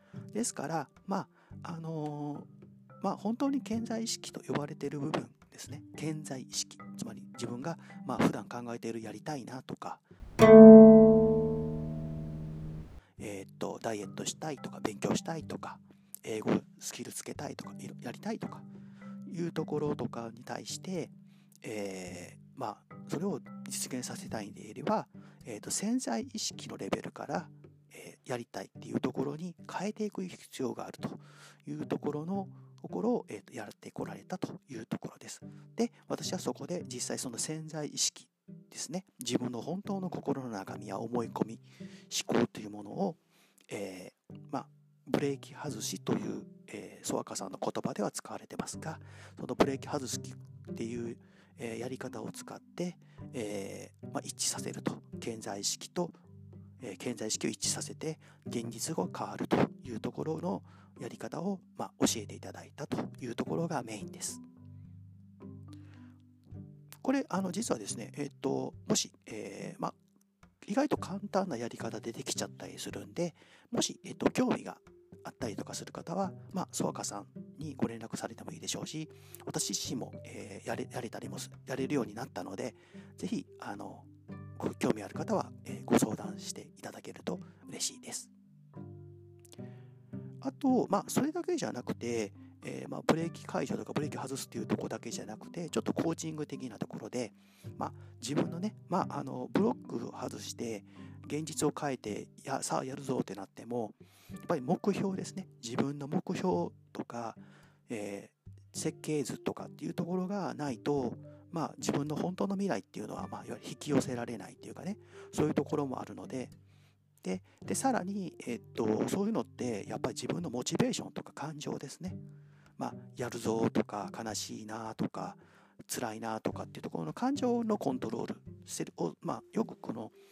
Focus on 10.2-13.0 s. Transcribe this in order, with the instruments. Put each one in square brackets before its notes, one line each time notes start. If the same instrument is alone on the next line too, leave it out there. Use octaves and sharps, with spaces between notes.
[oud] D#2 A3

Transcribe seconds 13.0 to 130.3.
え、っとダイエットしたいとか勉強したいとか英語スキルつけたいとかやりたいとかいうところとかに対して、えー、まあそれを実現させたいんでいれば、えー、と潜在意識のレベルから、えー、やりたいっていうところに変えていく必要があるというところのところを、えー、とやってこられたというところです。で、私はそこで実際その潜在意識ですね、自分の本当の心の中身や思い込み、思考というものを、えー、まあ、ブレーキ外しという、えー、ソワカさんの言葉では使われてますが、そのブレーキ外すっていう、えー、やり方を使って、えーまあ、一致させると。健在意識とえ健在意識を一致させて現実が変わるというところのやり方を、まあ、教えていただいたというところがメインです。これあの実はですね、えっ、ともし、えー、まあ、意外と簡単なやり方でできちゃったりするんでもし、えっ、と、興味があったりとかする方は、まあ、ソワカさんにご連絡されてもいいでしょうし私自身も、えー、やれやれたりもすやれるようになったので是非あのご興味ある方は、えー、ご相談していただけると嬉しいです。あと、まあ、それだけじゃなくて、えー、まあ、ブレーキ解除とかブレーキ外すっていうとこだけじゃなくて、ちょっとコーチング的なところで、まあ、自分のね、まあ、あの、ブロック外して、現実を変えて、や、さあやるぞってなっても、やっぱり目標ですね。自分の目標とか、えー、設計図とかっていうところがないと、まあ、自分の本当の未来っていうのは、まあ、いわゆる引き寄せられないっていうかね、そういうところもあるので、で、でさらに、えっと、そういうのって、やっぱり自分のモチベーションとか感情ですね。まあ、やるぞとか、悲しいなとか、辛いなとかっていうところの感情のコントロールセルまあ、よくこの